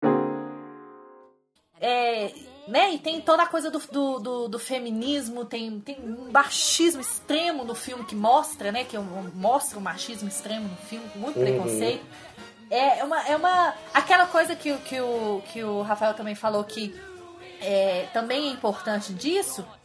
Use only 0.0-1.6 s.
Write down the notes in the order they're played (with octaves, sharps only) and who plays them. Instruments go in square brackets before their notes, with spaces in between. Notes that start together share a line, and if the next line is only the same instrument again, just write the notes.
[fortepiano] D3 A#3 C4 F#4 G#4